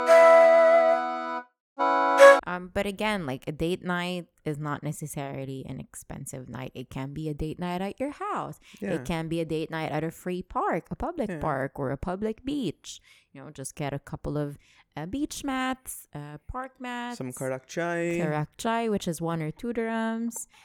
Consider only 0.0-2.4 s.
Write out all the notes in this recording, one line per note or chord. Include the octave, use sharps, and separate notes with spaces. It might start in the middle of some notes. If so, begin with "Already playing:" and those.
Already playing: B3 E4 B4 F#5
E5
C#4 E4 B4 F#5
C#5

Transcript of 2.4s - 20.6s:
Um, but again, like a date night is not necessarily an expensive night. It can be a date night at your house. Yeah. It can be a date night at a free park, a public Yeah. park, or a public beach. You know, just get a couple of uh, beach mats, uh, park mats, Some karak chai. karak chai, which is one or two dirhams.